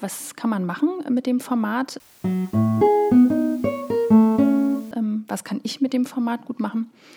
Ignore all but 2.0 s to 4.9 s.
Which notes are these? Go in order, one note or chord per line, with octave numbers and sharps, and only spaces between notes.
F#3
A2
G#4
B3
D#4
C#5
A#4
A3
C#4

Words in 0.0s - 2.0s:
Was kann man machen mit dem Format?